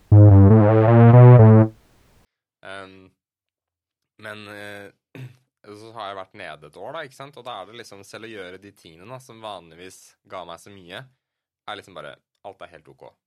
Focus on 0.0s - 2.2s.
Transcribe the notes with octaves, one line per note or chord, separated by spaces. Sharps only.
G#2
G2
A2
G#2
A2
A#2
B2
A2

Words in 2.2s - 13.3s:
Um, men uh, så har jeg vært nede et år, da, ikke sant? og da er det liksom selv å gjøre de tingene da, som vanligvis ga meg så mye, er liksom bare Alt er helt ok.